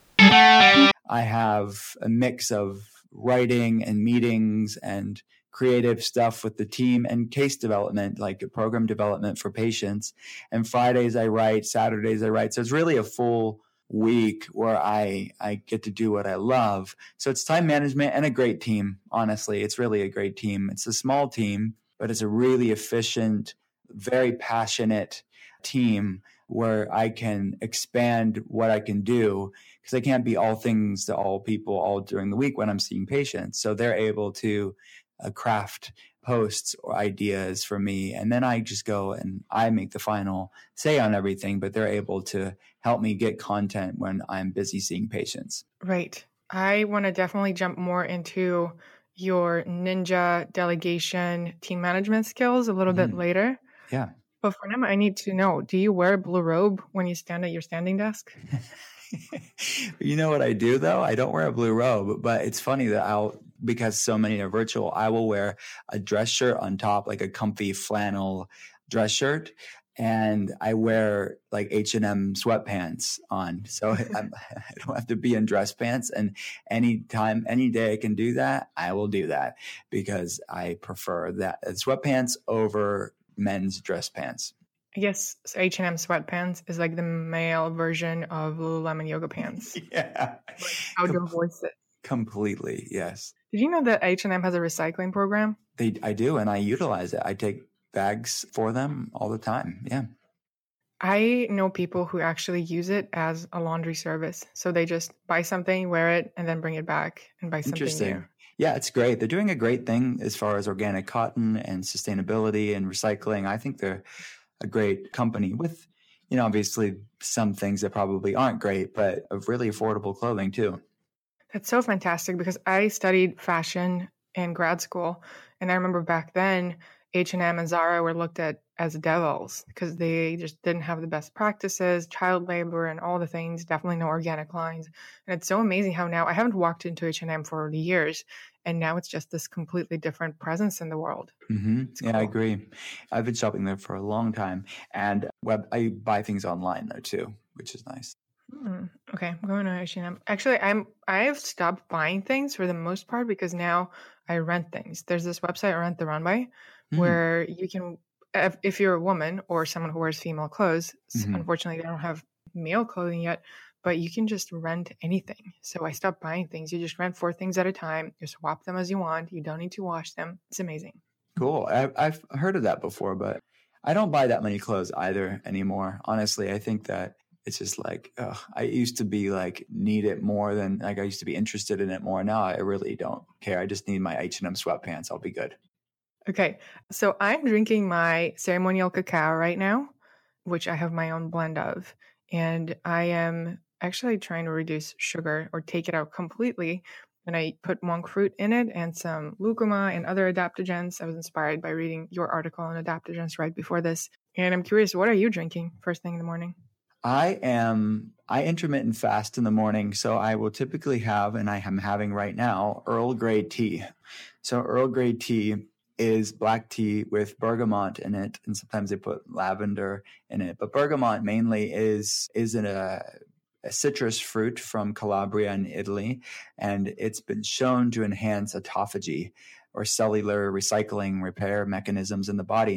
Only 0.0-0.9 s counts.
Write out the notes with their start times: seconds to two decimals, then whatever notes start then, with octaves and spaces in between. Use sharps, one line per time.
0.20 G3 G#4 A4
0.32 A3 F#5
0.60 G3
0.75 C#4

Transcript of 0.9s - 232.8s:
I have a mix of writing and meetings and creative stuff with the team and case development, like program development for patients. And Fridays I write, Saturdays I write. So it's really a full week where I, I get to do what I love. So it's time management and a great team. Honestly, it's really a great team. It's a small team, but it's a really efficient, very passionate team where I can expand what I can do because I can't be all things to all people all during the week when I'm seeing patients. So they're able to uh, craft posts or ideas for me. And then I just go and I make the final say on everything, but they're able to help me get content when I'm busy seeing patients. Right. I want to definitely jump more into your ninja delegation team management skills a little mm. bit later. Yeah. But for now, I need to know do you wear a blue robe when you stand at your standing desk? you know what I do though? I don't wear a blue robe, but it's funny that I'll because so many are virtual, I will wear a dress shirt on top, like a comfy flannel dress shirt. And I wear like H and M sweatpants on, so I'm, I don't have to be in dress pants. And anytime, any day I can do that, I will do that because I prefer that uh, sweatpants over men's dress pants. I guess H and M sweatpants is like the male version of Lululemon yoga pants. yeah, like outdoor voices. Completely, yes. Did you know that H and M has a recycling program? They, I do, and I utilize it. I take bags for them all the time. Yeah. I know people who actually use it as a laundry service. So they just buy something, wear it, and then bring it back and buy something new. Yeah, it's great. They're doing a great thing as far as organic cotton and sustainability and recycling. I think they're a great company with, you know, obviously some things that probably aren't great, but of really affordable clothing too. That's so fantastic because I studied fashion in grad school. And I remember back then, H&M and Zara were looked at as devils because they just didn't have the best practices, child labor and all the things, definitely no organic lines. And it's so amazing how now I haven't walked into H&M for years and now it's just this completely different presence in the world. Mm-hmm. Yeah. I agree. I've been shopping there for a long time and web I buy things online there too, which is nice. Hmm. Okay, I'm going to H&M. Actually, I'm I've stopped buying things for the most part because now I rent things. There's this website, Rent the Runway, mm. where you can, if, if, you're a woman or someone who wears female clothes, mm-hmm. unfortunately, they don't have male clothing yet, but you can just rent anything. So I stopped buying things. You just rent four things at a time. You swap them as you want. You don't need to wash them. It's amazing. Cool. I, I've heard of that before, but I don't buy that many clothes either anymore. Honestly, I think that it's just like I used to be like need it more than like I used to be interested in it more. Now I really don't care. I just need my H and M sweatpants. I'll be good. Okay. So I'm drinking my ceremonial cacao right now, which I have my own blend of. And I am actually trying to reduce sugar or take it out completely. And I put monk fruit in it and some lucuma and other adaptogens. I was inspired by reading your article on adaptogens right before this. And I'm curious, what are you drinking first thing in the morning? I am I intermittent fast in the morning, so I will typically have, and I am having right now, Earl Grey tea. So Earl Grey tea is black tea with bergamot in it, and sometimes they put lavender in it. But bergamot mainly is is in a, a citrus fruit from Calabria in Italy, and it's been shown to enhance autophagy or cellular recycling repair mechanisms in the body.